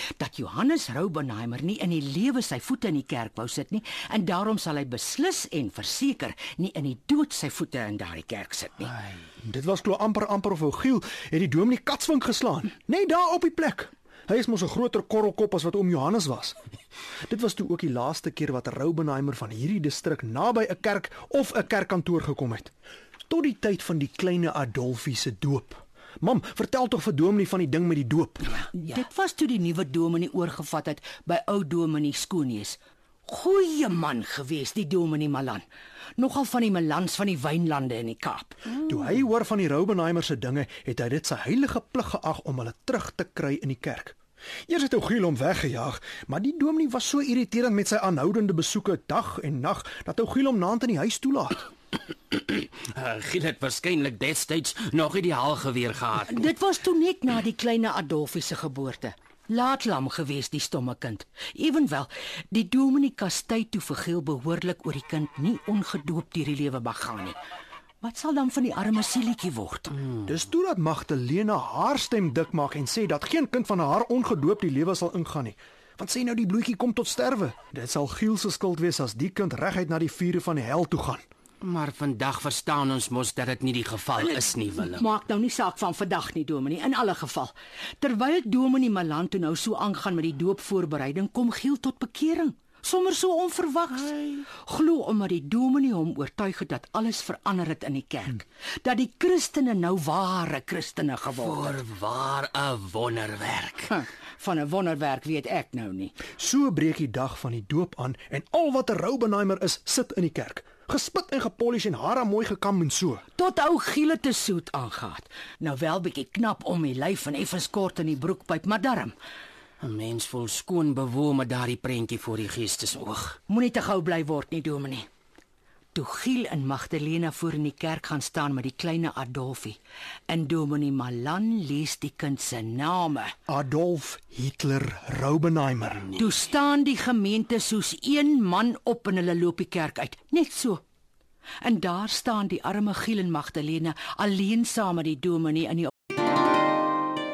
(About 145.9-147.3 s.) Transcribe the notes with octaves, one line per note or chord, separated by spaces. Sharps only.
G4
D3 G3 A#3 D4 F4
C4 D#4
D4 F4
D#4 G4
C5 D#5
D5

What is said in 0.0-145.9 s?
dat Johannes Roubenheimer nie in die lewe sy voete in die kerk wou sit nie en daarom sal hy beslis en verseker nie in die dood sy voete in daardie kerk sit nie. Dit was glo amper amper of ou Giel het die Dominee katswink geslaan, net daar op die plek. Hy is mos 'n groter korrelkop as wat oom Johannes was. Dit was toe ook die laaste keer wat Roubenheimer van hierdie distrik naby 'n kerk of 'n kerkkantoor gekom het. Tot die tyd van die kleine Adolfie se doop. Mam, vertel tog vir Dominee van die ding met die doop. Ja. Dit was toe die nuwe dominee oorgevat het by ou dominee Skoonneus. Goeie man gewees die dominee Malan. Nogal van die Malans van die wynlande in die Kaap. Toe hy hoor van die Roubenheimer se dinge, het hy dit sy heilige plig geag om hulle terug te kry in die kerk. Eers het ou Giel hom weggejaag, maar die dominee was so irriterend met sy aanhoudende besoeke dag en nag dat ou Giel hom naand in die huis toelaat. Uh, Giel het waarskynlik destyds nog ideaal geweer gehad. Dit was toe net na die kleine Adolfie se geboorte. Laatlam gewees die stomme kind. Ewenwel, die dominee kastei toe vir Giel behoorlik oor die kind nie ongedoop deur die lewe mag gaan nie. Wat sal dan van die arme sielietjie word? Dis toe dat Magdalena haar stem dik maak en sê dat geen kind van haar ongedoop die lewe sal ingaan nie. Want sê nou die bloetjie kom tot sterwe. Dit sal Giel se skuld wees as die kind reguit na die vure van die hel toe gaan. Maar vandag verstaan ons mos dat dit nie die geval is nie, Willem. Maak nou nie saak van vandag nie, Dominee, in alle geval. Terwyl Dominee Malan toe nou so aangaan met die doopvoorbereiding, kom Giel tot bekering. Sommer so onverwags. Glo omdat die Dominee hom oortuig het dat alles verander het in die kerk. Dat die Christene nou ware Christene geword het. Voorwaar 'n wonderwerk. Huh, Van 'n wonderwerk weet ek nou nie. So breek die dag van die doop aan en al wat 'n Roubenheimer is, sit in die kerk. Gespit en gepolish en hare mooi gekam en so. Tot ou Giele te soet aangaat. Nou wel bietjie knap om die lyf en effens kort in die broekpyp, maar darm. 'n Mens voel skoon bewoon met daardie prentjie voor die geestesoog. Moenie te gou bly word nie, Dominee. Toe Giel en Magdalena voor in die kerk gaan staan met die kleine Adolfie en Dominee Malan lees die kind se name. Adolf Hitler Roubenheimer. Toe staan die gemeente soos een man op en hulle loop die kerk uit, net so. En daar staan die arme Giel en Magdalena alleen saam met die dominee en die